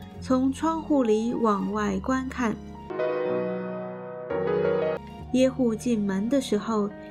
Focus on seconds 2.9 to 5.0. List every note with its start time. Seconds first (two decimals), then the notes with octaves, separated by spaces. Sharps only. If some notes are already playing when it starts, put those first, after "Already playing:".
Already playing: G#2 D#3 G#3 D#4 F4 F#4
2.99 B4 D#5
3.25 B2 F#3
4.30 F2 D#3 F#3 A#4 C#5
4.47 G#4 B4
4.64 A#4 C#5
4.82 D#5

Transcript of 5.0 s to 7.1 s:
耶户进门的时候，